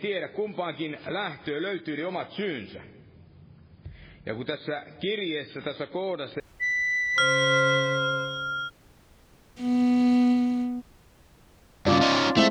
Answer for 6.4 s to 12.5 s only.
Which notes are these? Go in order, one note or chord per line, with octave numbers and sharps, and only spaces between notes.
B6
C#3 C5 F6
B3
G2 C#3 F4 D5
C#4 D#4
G#3 A3 C4 E4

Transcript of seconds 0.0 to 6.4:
tiedä, kumpaankin lähtöön löytyy omat syynsä. Ja kun tässä kirjeessä, tässä kohdassa